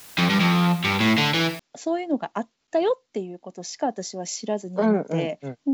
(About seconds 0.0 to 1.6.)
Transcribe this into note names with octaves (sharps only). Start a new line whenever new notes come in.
F2
G2
F2
G2
A2
D3
E3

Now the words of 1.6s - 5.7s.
そういうのがあったよっていうことしか私は知らずにいうんて、うん。